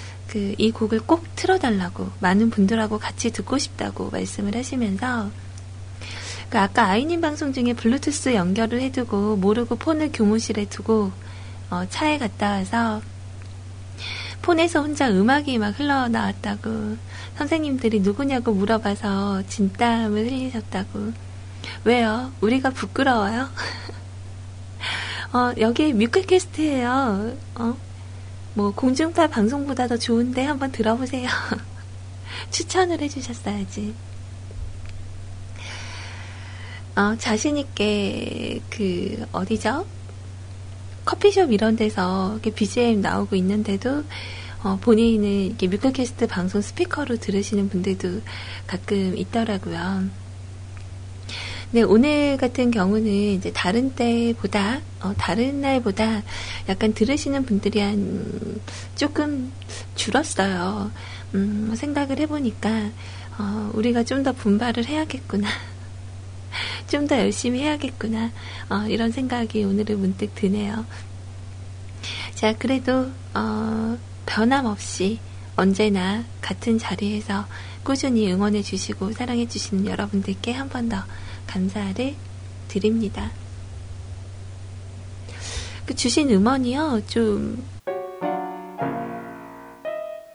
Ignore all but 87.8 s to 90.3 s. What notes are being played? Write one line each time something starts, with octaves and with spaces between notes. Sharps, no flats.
F#4 G4 C#5
F#3 D4 F4 F#5
A#1 C#3 A#4 F5 G#5
D#5 E5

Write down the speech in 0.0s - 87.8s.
그 이 곡을 꼭 틀어달라고 많은 분들하고 같이 듣고 싶다고 말씀을 하시면서 그 아까 아이님 방송 중에 블루투스 연결을 해두고 모르고 폰을 교무실에 두고 어, 차에 갔다 와서 폰에서 혼자 음악이 막 흘러나왔다고 선생님들이 누구냐고 물어봐서 진땀을 흘리셨다고 왜요? 우리가 부끄러워요? 어, 여기 뮤클캐스트예요. 어? 뭐 공중파 방송보다 더 좋은데 한번 들어보세요. 추천을 해주셨어야지. 어, 자신있게, 그, 어디죠? 커피숍 이런 데서 BGM 나오고 있는데도, 어, 본인은 이렇게 뮤클캐스트 방송 스피커로 들으시는 분들도 가끔 있더라고요. 네, 오늘 같은 경우는 이제 다른 때보다, 어, 다른 날보다 약간 들으시는 분들이 한 조금 줄었어요. 음, 생각을 해보니까, 어, 우리가 좀 더 분발을 해야겠구나. 좀 더 열심히 해야겠구나. 어, 이런 생각이 오늘은 문득 드네요. 자, 그래도, 어, 변함없이 언제나 같은 자리에서 꾸준히 응원해 주시고 사랑해 주시는 여러분들께 한 번 더 감사를 드립니다. 그 주신 음원이요, 좀,